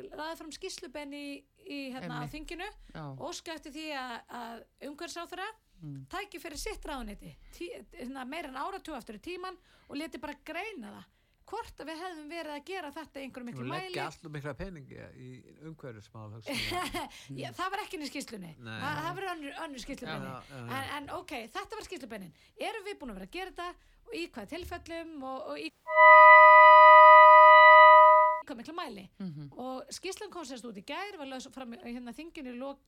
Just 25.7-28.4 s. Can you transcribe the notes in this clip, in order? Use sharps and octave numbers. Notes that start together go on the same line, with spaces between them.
D#5 B5